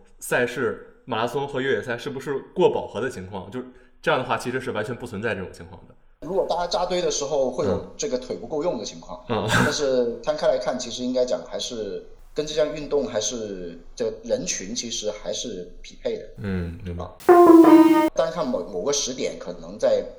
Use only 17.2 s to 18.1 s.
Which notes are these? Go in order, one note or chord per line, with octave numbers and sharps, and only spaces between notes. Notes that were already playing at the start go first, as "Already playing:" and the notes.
F4
E4
D#4 E4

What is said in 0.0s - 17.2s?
赛事马拉松和越野赛是不是过饱和的情况？就这样的话，其实是完全不存在这种情况的。如果大家扎堆的时候会有这个腿不够用的情况，但是摊开来看，其实应该讲还是。跟这项运动还是这人群其实还是匹配的，嗯，对吧？